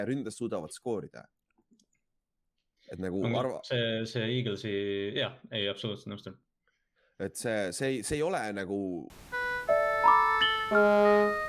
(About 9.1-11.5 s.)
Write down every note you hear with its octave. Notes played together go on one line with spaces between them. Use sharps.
B4
A4 D5 E5
A#5 B5 D6
A6 F#7 G7
G#3 G#4 F6
D#5